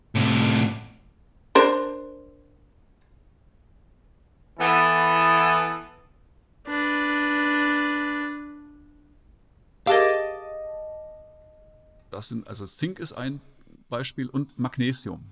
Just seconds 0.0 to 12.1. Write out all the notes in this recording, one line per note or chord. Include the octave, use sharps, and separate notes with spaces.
A2 C3
D4 A#4 C5
E3 B3 A4
D4 B4
G4 G#4 A#4 D#5 F5 A5 D6